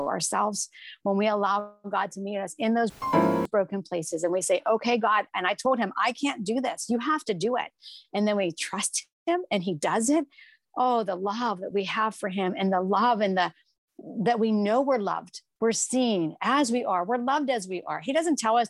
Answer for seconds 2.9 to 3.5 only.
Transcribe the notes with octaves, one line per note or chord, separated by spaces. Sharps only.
C6
G#2 F3 A#3 C#4 E4 B5